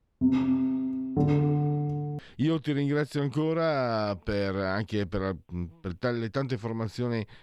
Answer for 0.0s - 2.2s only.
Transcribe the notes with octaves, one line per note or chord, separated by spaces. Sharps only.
C3
D3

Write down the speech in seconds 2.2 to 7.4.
Io ti ringrazio ancora per, anche per, per t- le tante informazioni